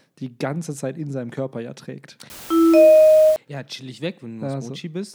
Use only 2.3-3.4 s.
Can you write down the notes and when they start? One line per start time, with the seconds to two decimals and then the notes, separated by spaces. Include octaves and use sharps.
2.50 E4
2.74 D#5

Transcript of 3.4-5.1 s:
Ja, chillig weg, wenn du Ja, so- Mochi bist.